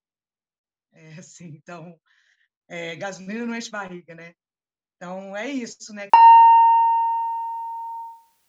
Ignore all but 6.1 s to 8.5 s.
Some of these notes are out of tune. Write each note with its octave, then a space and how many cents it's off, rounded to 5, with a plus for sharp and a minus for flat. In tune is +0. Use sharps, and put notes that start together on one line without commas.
A#5 -25